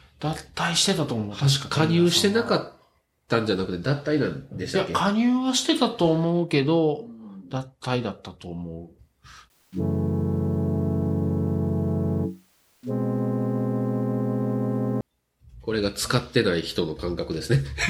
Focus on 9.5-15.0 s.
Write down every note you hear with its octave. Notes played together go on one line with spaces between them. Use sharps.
F#2 C#3 E3 A3
B2 G#3 C4